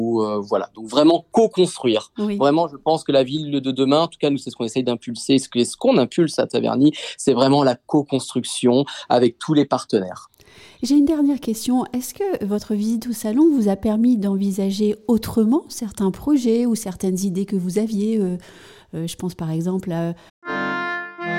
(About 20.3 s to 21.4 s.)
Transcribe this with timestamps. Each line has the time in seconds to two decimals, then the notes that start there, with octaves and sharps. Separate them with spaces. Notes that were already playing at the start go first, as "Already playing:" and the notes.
20.46 D3 G3 C4 D#4 F4
21.20 E3 G#3 F4